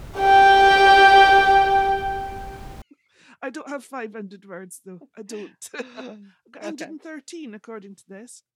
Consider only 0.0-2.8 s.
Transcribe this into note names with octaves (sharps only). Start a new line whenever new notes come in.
G4 G5